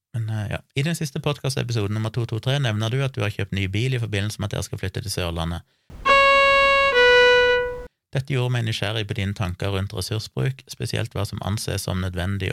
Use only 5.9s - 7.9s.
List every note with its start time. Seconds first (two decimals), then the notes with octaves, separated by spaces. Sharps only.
6.07 C#5
6.94 B4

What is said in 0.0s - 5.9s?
Men eh, ja, i den siste podkastepisoden nummer 223 nevner du at du har kjøpt ny bil i forbindelse med at dere skal flytte til Sørlandet.